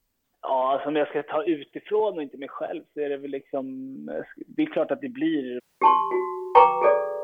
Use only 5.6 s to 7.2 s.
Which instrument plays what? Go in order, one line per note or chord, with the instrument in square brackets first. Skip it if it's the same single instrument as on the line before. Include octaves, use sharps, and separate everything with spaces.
[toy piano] G4 A5 C6
F#4
B4 G5 A#5 C#6 D6
G#4 A4 D5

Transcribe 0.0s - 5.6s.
Ja, alltså om jag ska ta utifrån och inte mig själv så är det väl liksom... Det är klart att det blir...